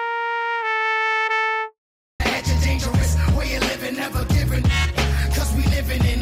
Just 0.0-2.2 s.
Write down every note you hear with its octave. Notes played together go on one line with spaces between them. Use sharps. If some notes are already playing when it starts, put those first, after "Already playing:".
Already playing: A#4
A4
A4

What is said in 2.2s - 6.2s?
edge of dangerous. Where you living, never giving. Living in